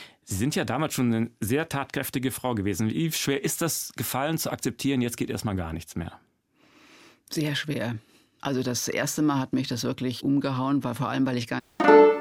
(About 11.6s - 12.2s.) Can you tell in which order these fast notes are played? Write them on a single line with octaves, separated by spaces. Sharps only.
D#4 D4 A4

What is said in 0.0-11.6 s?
Sie sind ja damals schon eine sehr tatkräftige Frau gewesen. Wie schwer ist das gefallen zu akzeptieren, jetzt geht erstmal gar nichts mehr? Sehr schwer. Also das erste Mal hat mich das wirklich umgehauen, weil vor allem, weil ich gar